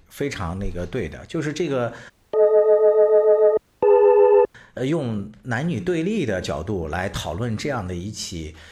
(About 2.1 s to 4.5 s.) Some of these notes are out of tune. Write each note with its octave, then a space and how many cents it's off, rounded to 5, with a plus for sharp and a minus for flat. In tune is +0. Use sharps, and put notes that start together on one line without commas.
A4 -35 D#5 +0
G#4 -20 B4 +0 A5 +0